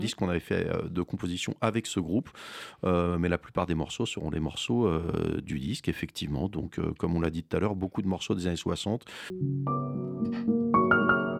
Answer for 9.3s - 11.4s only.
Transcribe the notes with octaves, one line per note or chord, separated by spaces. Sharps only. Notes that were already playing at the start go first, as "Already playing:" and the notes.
Already playing: F#3
C#3
B3 D6
F#3
A#3
A#3
F#3 C#6
F6
F#3
F6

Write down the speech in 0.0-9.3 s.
disque qu'on avait fait de composition avec ce groupe. mais la plupart des morceaux seront les morceaux du disque, effectivement. Donc, comme on l'a dit tout à l'heure, beaucoup de morceaux des années 60